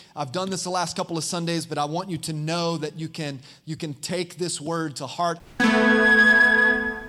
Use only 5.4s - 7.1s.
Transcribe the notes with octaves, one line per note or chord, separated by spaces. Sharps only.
A3 B3 G#6